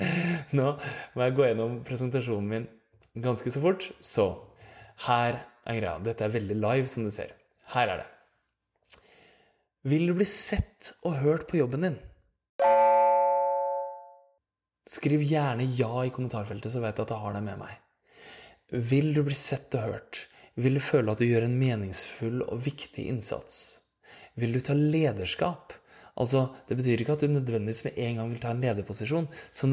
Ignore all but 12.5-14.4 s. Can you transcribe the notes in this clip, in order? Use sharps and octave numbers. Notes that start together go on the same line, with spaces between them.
C#5 F5 A5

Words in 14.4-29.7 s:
Skriv gjerne ja i kommentarfeltet, så vet jeg at jeg har deg med meg. Vil du bli sett og hørt? Vil du føle at du gjør en meningsfull og viktig innsats? Vil du ta lederskap? Altså, Det betyr ikke at du nødvendigvis med en gang vil ta en lederposisjon, som